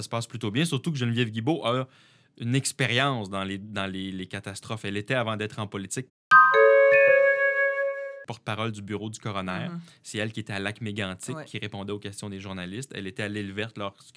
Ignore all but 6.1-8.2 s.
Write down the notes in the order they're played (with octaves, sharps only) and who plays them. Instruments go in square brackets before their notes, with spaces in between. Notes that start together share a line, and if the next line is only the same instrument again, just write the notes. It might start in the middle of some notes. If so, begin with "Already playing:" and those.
[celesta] B5 C6 G6 [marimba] D#6
[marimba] A4 [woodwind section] C#5
[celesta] A6 D#7
C5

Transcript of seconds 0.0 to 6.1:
se passe plutôt bien. Surtout que Geneviève Guilbeault a une expérience dans, les, dans les, les catastrophes. Elle était, avant d'être en politique,